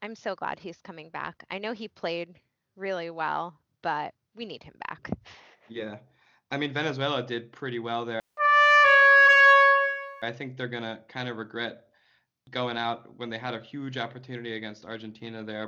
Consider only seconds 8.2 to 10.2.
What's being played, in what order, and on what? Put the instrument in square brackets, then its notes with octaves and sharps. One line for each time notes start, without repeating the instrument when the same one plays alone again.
[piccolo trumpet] D5
C#5
C#5